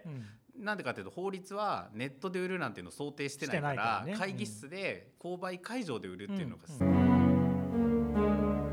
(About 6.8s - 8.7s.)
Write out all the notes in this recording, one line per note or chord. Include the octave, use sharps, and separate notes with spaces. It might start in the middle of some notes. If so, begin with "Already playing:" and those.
Already playing: F#2 C#3 E3
B3
D2 D3 A#3
G#3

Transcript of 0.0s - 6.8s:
う。ん。なんでかというと法律はネットで売るなんていうのを想定してないから会議室で購買会場で売るっていうのが